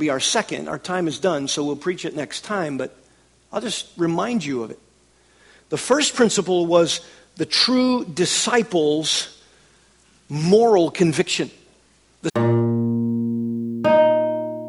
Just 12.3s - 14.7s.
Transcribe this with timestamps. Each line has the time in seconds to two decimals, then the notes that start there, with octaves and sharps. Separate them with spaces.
12.35 A#2
13.84 D#4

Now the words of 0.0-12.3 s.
be our second. Our time is done, so we'll preach it next time, but I'll just remind you of it. The first principle was the true disciple's moral conviction. The